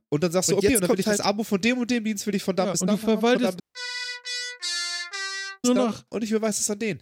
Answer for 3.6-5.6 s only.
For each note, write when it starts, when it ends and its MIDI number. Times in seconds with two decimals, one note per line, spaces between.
3.77 4.16 71
4.25 4.51 71
4.61 5.06 65
5.12 5.50 67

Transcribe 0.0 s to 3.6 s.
Und dann sagst du, Und okay, und dann will ich das halt- Abo von dem und dem Dienst will ich von da Ja, bis und da du von da verwaltest